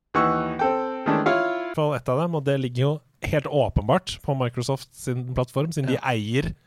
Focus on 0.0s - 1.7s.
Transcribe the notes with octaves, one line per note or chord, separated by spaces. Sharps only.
D#2 E3 D#4 F#5 C#6 E6
C4 A4 G5
D#3 E3 G#3 A3 C#4 D4
E4 F4 C#5 F5